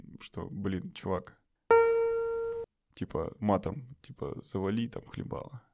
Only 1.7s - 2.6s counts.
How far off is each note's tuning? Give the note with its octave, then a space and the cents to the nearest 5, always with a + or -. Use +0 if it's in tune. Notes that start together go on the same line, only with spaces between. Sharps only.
A#4 -25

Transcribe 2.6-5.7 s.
типа матом, типа завали там хлебала.